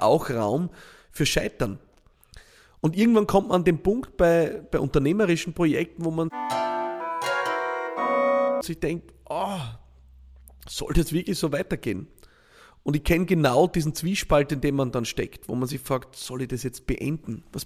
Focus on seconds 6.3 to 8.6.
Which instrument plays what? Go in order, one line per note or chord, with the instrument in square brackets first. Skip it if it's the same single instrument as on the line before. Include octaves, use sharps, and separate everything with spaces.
[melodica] B3 D4
[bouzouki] F3 E5 G5
[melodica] E4 [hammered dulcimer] B4
[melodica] F#4 A#4 C5 [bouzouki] C#5 F5 G#5
[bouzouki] E4
[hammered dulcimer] F#2 A#3 B3 [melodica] D#5 F#5 C#6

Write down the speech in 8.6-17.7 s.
sich denkt, oh, soll das wirklich so weitergehen? Und ich kenne genau diesen Zwiespalt, in dem man dann steckt, wo man sich fragt, soll ich das jetzt beenden? Was